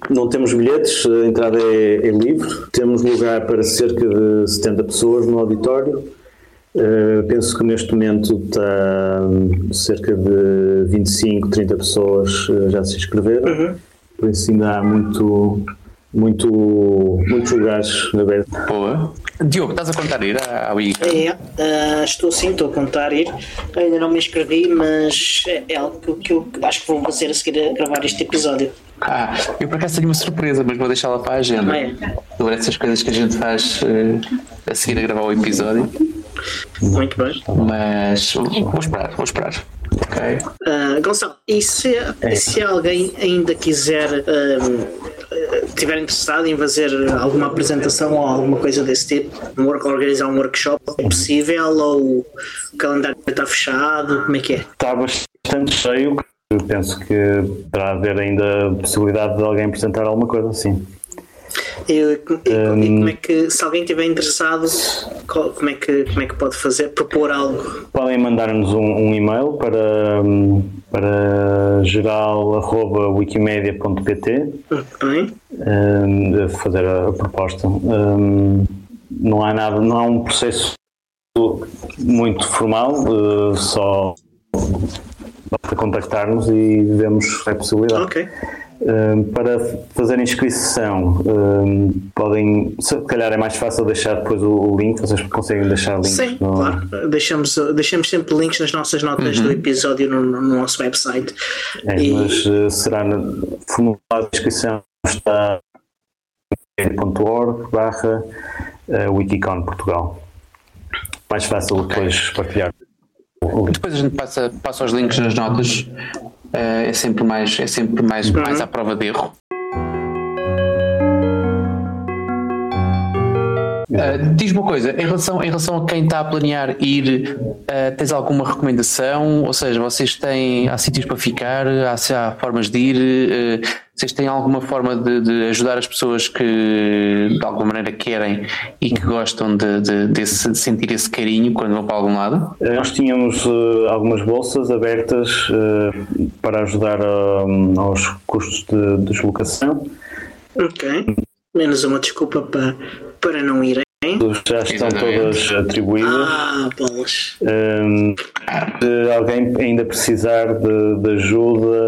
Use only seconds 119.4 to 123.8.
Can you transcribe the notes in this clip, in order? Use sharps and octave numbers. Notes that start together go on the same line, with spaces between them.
F#4
E2 G5
F#4
F#4
C#5
F#2
C#5
F#2
C#5
D4
A#4
B3
B3
B3
F#4
B3
F#4
F#2 G5
G5
A#2 G4
A#4
E5